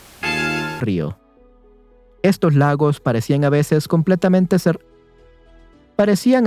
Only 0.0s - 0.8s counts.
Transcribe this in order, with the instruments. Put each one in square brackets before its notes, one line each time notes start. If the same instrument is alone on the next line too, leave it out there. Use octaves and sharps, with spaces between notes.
[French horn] D#2 [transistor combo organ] F4 [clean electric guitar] G#4 A4 [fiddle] G#5 A5